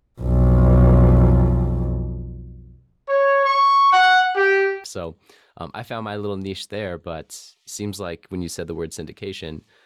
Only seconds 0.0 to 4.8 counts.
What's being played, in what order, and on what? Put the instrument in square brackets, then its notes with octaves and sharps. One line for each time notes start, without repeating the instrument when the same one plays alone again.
[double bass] B1 F2
[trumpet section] C#5
C#6
F#5
G4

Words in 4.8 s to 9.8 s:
So um, I found my little niche there, but seems like when you said the word syndication,